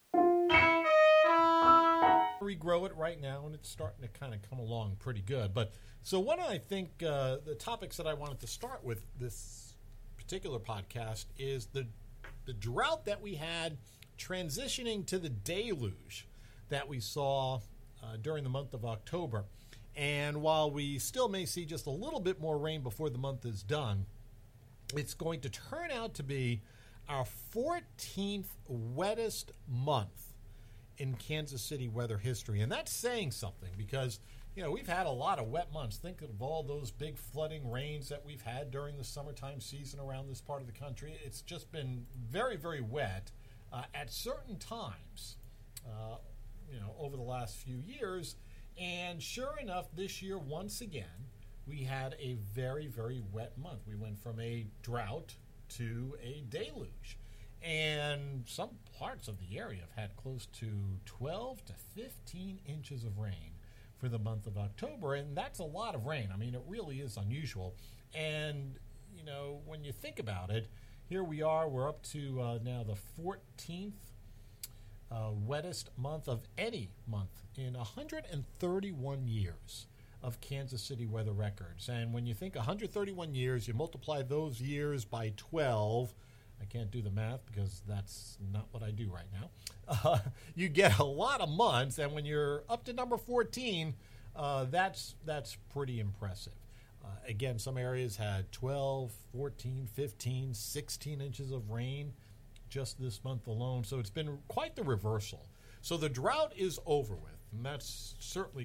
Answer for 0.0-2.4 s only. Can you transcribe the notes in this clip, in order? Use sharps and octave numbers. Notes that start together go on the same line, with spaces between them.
F4
E4 C#7 E7 G7
D#5
E4
E6
F#5 A#5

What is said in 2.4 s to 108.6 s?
regrow it right now, and it's starting to kind of come along pretty good. But so, one I think uh, the topics that I wanted to start with this particular podcast is the the drought that we had transitioning to the deluge that we saw uh, during the month of October. And while we still may see just a little bit more rain before the month is done, it's going to turn out to be our 14th wettest month in Kansas City weather history. And that's saying something because, you know, we've had a lot of wet months. Think of all those big flooding rains that we've had during the summertime season around this part of the country. It's just been very, very wet uh, at certain times. Uh, you know over the last few years. And sure enough, this year once again we had a very very wet month. We went from a drought to a deluge. And some parts of the area have had close to 12 to 15 inches of rain for the month of October. And that's a lot of rain. I mean, it really is unusual. And, you know, when you think about it, here we are, we're up to uh, now the 14th uh, wettest month of any month in 131 years of Kansas City weather records. And when you think 131 years, you multiply those years by 12. I can't do the math because that's not what I do right now. Uh, you get a lot of months, and when you're up to number 14, uh, that's that's pretty impressive. Uh, again, some areas had 12, 14, 15, 16 inches of rain just this month alone. So it's been quite the reversal. So the drought is over with, and that's certainly